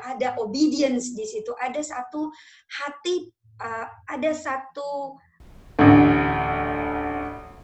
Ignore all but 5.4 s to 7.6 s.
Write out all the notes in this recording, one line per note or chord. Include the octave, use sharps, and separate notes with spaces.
A1 D2